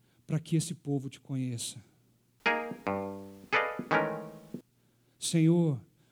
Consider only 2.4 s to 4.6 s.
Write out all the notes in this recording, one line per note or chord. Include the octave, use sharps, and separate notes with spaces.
A#3 D#4 G#4 A#4
G2
G#4 A4 B4 D5 D#5 F5
D#3 E3 G#3 A3 C#4 A#4